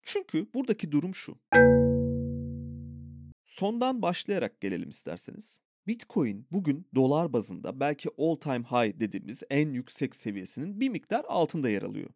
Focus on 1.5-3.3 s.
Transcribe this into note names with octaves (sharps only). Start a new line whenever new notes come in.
E2 C#3 A#3 B4 G6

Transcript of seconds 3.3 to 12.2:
Sondan başlayarak gelelim isterseniz. Bitcoin bugün dolar bazında belki all time high dediğimiz en yüksek seviyesinin bir miktar altında yer alıyor.